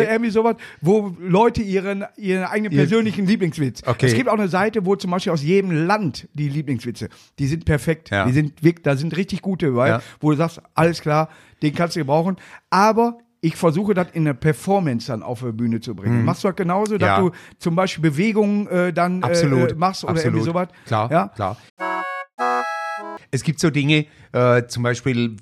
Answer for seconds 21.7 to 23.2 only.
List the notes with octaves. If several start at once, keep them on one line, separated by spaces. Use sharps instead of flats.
F#3 E4 C#5 F#5
B3 F#4 E5 G#5
G#3 E4